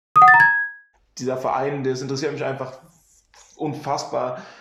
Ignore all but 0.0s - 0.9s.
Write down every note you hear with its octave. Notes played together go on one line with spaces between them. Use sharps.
D#6
F#5
A6
A#5
G#6